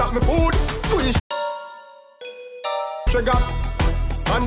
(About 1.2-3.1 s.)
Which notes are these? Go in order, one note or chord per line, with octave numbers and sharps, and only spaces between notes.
C#5 D5 A#5 B5 C#6 F6
B4 D#7
D5 D#5 G5 A#5 D6 E6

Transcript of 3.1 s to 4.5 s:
trigger. I'm